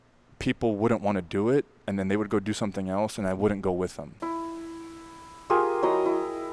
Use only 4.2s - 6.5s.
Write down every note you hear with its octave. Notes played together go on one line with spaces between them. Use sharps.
E4
F4 G4 G#4 A#4
F#3 E4 D#5 A#5
E4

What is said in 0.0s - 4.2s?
people wouldn't want to do it and then they would go do something else and I wouldn't go with them.